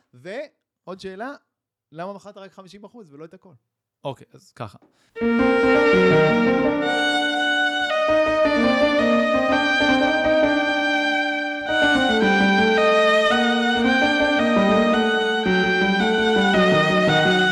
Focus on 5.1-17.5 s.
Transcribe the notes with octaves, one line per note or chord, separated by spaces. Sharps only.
A#3 A#4
C4
C4
D4
F#3
D#3
A#3
C4
C4
D4
F#5
F#5
D#5
D#4
D#4
D4 D5
A#3
C4
D4
A#3 D#5
C4
C4
D4 G5
D4
C4
D4
D#4 G5
D#4
D4
D#4 F#5
D4
C4
A3
G3 G5
G3
A3
D#5
A#3 F#5
A#3
C4 G5
D4
D4
A#3 D#5
G3
A3
A#3
A3 F#5
F#3 G5
F#3
G3
A3 F#5
A3
G3
F#3 D#5
D#3
F#3
D#3 F#5
F#3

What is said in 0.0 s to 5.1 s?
ועוד שאלה, למה מכרת רק 50% ולא את הכל? אוקיי, אז ככה.